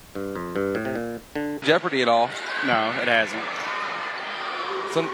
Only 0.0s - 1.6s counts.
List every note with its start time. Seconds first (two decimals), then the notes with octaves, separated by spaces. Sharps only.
0.15 G2
0.35 F2
0.56 G2
0.75 A2
0.85 C3
0.95 A#2
1.35 D3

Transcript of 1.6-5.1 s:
jeopardy at all. No, it hasn't. Some,